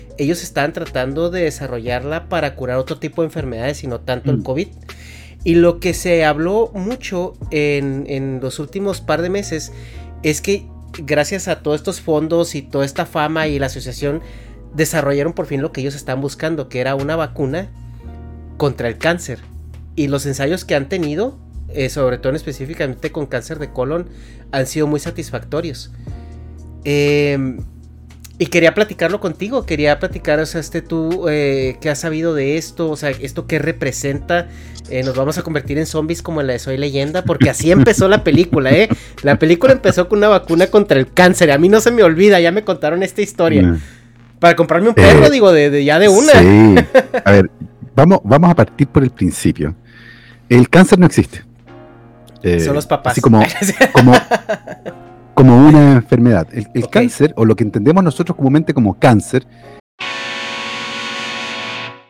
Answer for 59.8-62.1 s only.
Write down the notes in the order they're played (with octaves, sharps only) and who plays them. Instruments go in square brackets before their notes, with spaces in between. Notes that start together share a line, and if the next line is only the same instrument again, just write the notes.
[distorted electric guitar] A#2 A3 [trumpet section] B3 C#4 F#4